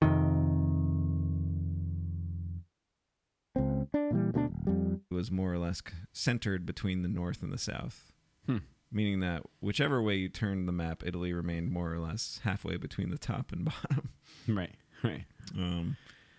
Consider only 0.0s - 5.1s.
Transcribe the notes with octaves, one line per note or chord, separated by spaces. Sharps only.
F2 C3 D#3
C#2 C4
D4
A#2 E3 G3
D2 B2 G#3 D4
D#1
F2 G3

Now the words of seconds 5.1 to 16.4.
was more or less centered between the north and the south. Hmm. Meaning that whichever way you turned the map, Italy remained more or less halfway between the top and bottom. Right. Right. Um,